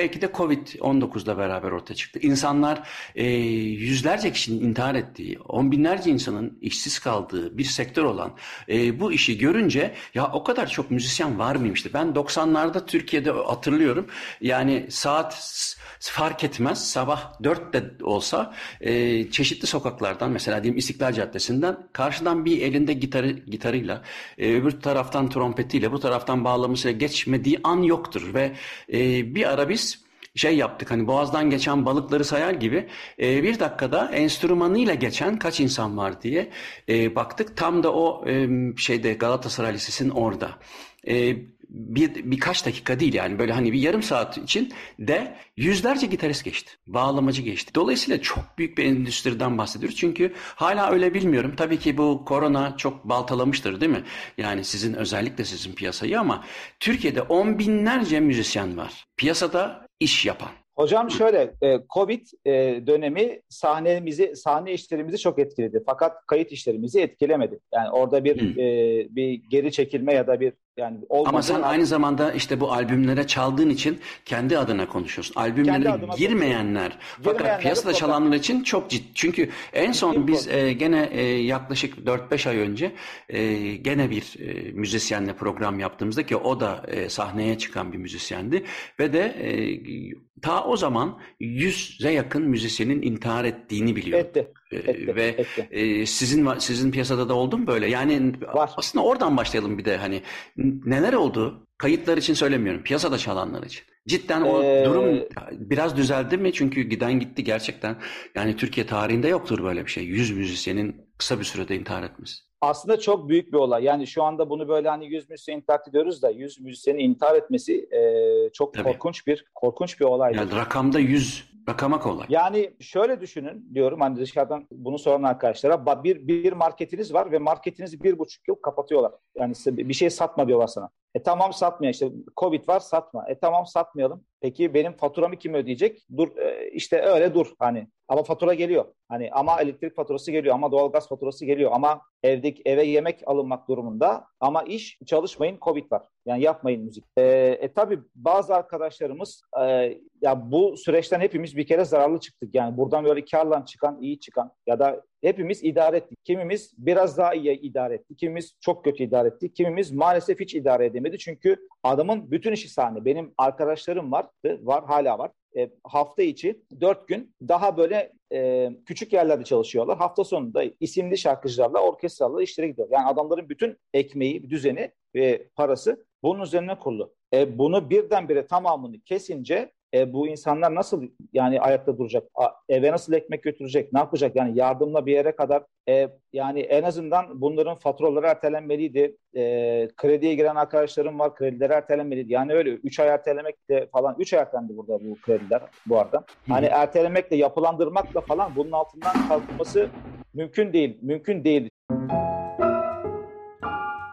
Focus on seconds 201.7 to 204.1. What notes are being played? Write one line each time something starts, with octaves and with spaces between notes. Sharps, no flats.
C3
F2 E5 G#5
F4 D#5 E5 B5 D#6 E6
G#4
G#5 D6 F6